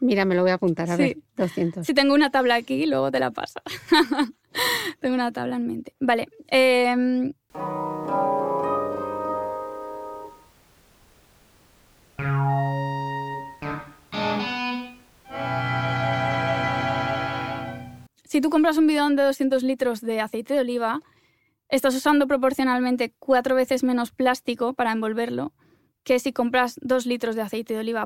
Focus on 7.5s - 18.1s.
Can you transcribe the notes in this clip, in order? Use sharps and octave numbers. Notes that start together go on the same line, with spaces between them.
D#3 F#3 A#4 B4
C#3 G3
E3 F3
G2 D#5
D#4 C5
D#4 G#4
C#3 F5
A#5
D3 D#4
G#3 D4
B3
F#1 B2 E3 B3 C#4 E5 G5